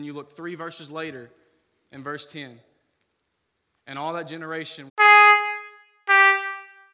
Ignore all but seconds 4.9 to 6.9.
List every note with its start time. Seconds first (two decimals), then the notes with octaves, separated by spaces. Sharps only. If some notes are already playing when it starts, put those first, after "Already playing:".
4.99 G#4
6.09 G4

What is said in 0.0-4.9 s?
you look three verses later in verse 10. And all that generation